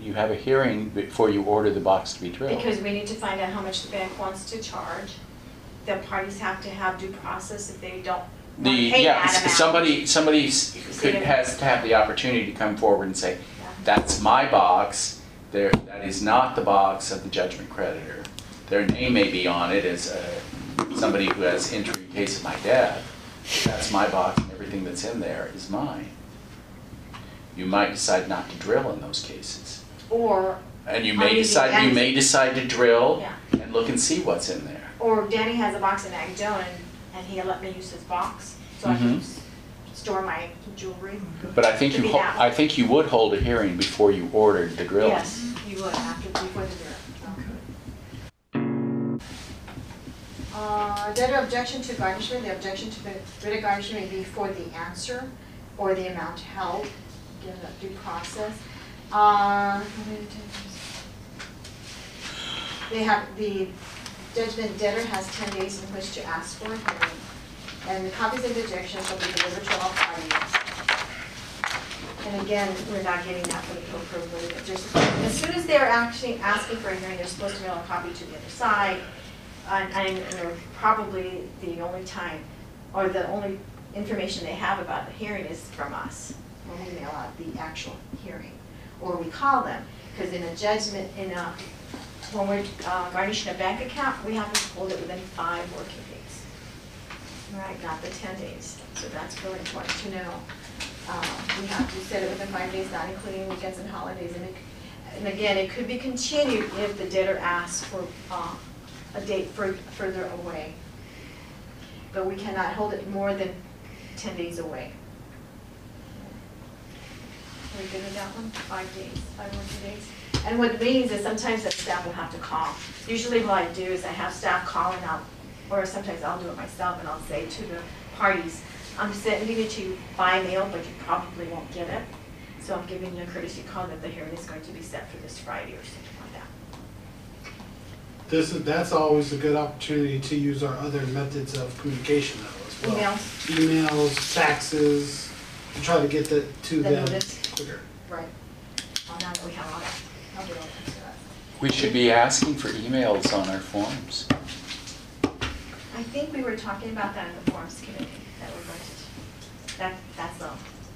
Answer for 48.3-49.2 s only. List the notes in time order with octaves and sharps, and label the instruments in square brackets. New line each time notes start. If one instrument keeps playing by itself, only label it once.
[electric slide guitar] A#2 C#3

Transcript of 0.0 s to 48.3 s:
You have a hearing before you order the box to be drilled. Because we need to find out how much the bank wants to charge. The parties have to have due process if they don't The, yeah, somebody, somebody could, has to have the opportunity to come forward and say, that's my box, there, that is not the box of the judgment creditor. Their name may be on it as, uh, somebody who has entry in case of my death, that's my box and everything that's in there is mine. You might decide not to drill in those cases. Or, And you may decide, you may decide to drill Yeah. and look and see what's in there. or Danny has a box in Agdon and, and he let me use his box, so I can Mhm. store my jewelry. But I think you, I think you would hold a hearing before you ordered the drilling. Yes, you would after, before the dinner.